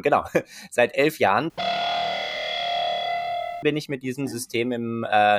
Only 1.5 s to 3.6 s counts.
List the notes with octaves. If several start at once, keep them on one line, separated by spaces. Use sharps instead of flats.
E5 F5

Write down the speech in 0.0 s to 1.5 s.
genau. seit elf Jahren